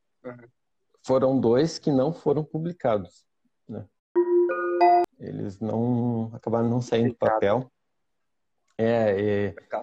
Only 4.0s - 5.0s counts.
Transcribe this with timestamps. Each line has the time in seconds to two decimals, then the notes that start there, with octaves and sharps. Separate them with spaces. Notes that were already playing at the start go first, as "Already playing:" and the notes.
4.16 F4
4.49 A4 C5
4.81 F4 F5 A5